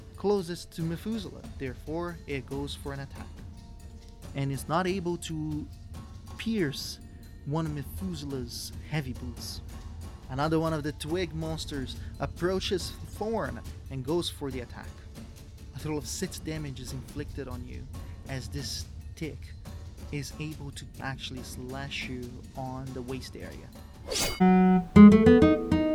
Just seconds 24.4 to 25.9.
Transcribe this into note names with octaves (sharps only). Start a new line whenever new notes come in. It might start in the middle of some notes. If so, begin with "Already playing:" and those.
Already playing: F#3
G#3
A3
B3
D#4
D#4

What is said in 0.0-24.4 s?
closest to Methuselah, therefore it goes for an attack. And is not able to pierce one of Methuselah's heavy boots. Another one of the twig monsters approaches Thorn and goes for the attack. A total of 6 damage is inflicted on you as this stick is able to actually slash you on the waist area.